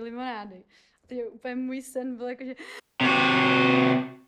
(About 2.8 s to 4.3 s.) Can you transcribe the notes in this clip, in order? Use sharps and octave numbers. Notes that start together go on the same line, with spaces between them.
C3 F#4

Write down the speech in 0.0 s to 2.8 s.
limonády. Teď úplně můj sen byl jako, že